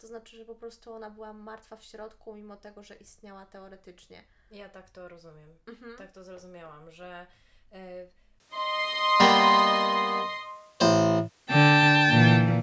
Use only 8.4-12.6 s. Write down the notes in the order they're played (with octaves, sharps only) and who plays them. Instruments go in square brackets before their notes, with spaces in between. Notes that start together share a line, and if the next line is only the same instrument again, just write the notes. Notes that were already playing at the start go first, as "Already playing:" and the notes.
[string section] D#5 C6 D#6
[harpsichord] G3 A#3 B3
A1 C5
[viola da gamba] D3 [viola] G5 A5
[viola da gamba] A#2 E3